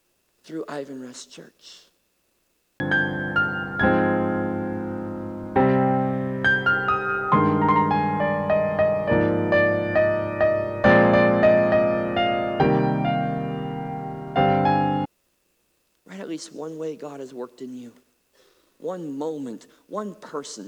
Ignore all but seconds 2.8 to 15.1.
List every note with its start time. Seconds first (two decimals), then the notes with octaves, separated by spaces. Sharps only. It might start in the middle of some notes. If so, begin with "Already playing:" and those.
Already playing: G2 D3 F3 C4 G#6
2.91 G6
3.36 F6
3.79 G#2 F3 G#3 C4 G#6
5.56 C3 G3 C4
6.45 G6
6.66 F6
6.88 D#6
7.32 G2 D#3 G#3 C6
7.61 A#5
7.69 C6
7.76 A#5
7.91 G#5
8.20 D5
8.50 D#5
8.79 D#5
9.07 G#2 F3 A#3 D5
9.52 D5
9.95 D#5
10.41 D#5
10.84 A#2 F3 G#3 C4 D5
11.13 D5
11.43 D#5
11.72 D#5
12.16 F5
12.60 C3 D#3 G3 A#3 G5
13.05 F5
14.36 G2 D3 G3 C4 F5
14.65 G#5